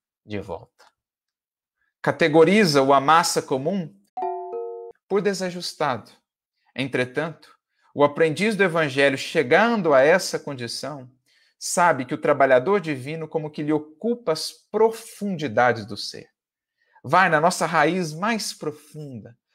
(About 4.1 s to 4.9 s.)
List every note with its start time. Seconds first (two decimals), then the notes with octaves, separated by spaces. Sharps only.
4.17 F#5
4.22 F#4 F5 A5
4.53 A#4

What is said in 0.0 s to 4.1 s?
de volta. Categoriza o a massa comum